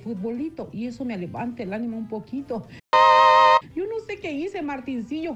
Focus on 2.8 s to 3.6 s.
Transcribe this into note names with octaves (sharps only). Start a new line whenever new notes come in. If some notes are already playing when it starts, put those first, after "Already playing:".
C5 D#5 A#5